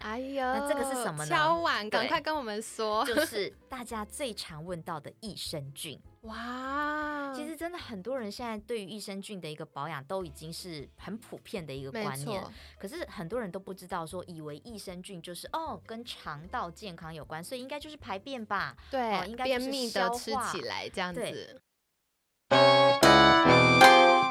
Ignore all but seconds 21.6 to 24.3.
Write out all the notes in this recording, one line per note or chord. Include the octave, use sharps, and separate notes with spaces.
C3 C#4 C#5
C#2 E4 D5 D#5 F#5
E2 B2 C4 D6
F3 F4 G4 G#4 G5 C6